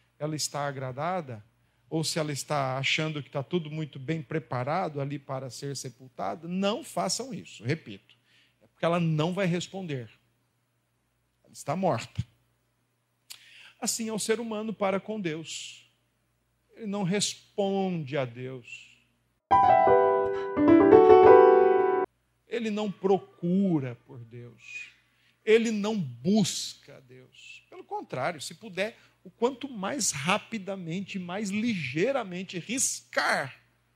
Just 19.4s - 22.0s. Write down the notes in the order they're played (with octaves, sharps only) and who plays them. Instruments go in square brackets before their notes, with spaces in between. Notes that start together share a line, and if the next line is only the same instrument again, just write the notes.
[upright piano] G5 B5
F#5
E5 G5
G4 B4
D4
E4
E4 G4
F#4 A4
F#4 A4
A4
G4 B4